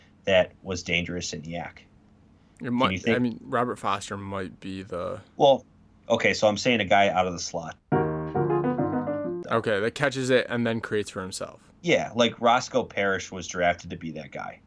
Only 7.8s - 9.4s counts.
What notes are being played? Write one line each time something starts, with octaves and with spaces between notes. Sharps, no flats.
D#2 D#3 F#4 A#4
D2 D3 F3 F#4 A#4
F4 G#4
B3
G#2 D#3 D4 F4
B3 D#4
D4
F3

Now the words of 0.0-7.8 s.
that was dangerous in YAC. Might, I mean, Robert Foster might be the. Well, okay, so I'm saying a guy out of the slot.